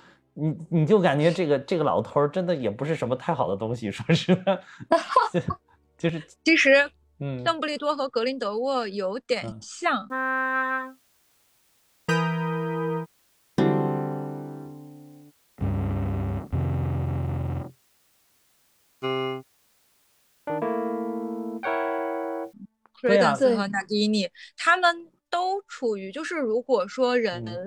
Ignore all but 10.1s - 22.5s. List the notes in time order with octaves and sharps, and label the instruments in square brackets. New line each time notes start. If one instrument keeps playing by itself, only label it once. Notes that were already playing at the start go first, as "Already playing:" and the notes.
[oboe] C4
[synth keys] E3 A#4 B5 D#6 G6
[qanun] D3 C4 [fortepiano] E3 F#3 G3
[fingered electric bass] C#2 G2 C#4
F2 C3 D#3
[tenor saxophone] C3
[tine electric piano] D#3 D4
A3 A#3 E4
E4 A#4 C#5 F#5 G5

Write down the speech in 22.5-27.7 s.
像对啊 Credence 对和 Nagini，他们都处于就是如果说人嗯。